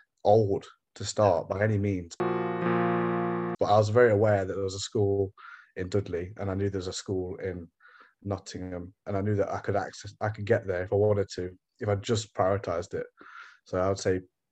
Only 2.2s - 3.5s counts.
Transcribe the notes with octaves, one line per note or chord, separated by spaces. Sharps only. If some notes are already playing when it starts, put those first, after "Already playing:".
Already playing: A#2 F3 F#4
A#2 F3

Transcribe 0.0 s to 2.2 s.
old to start by any means.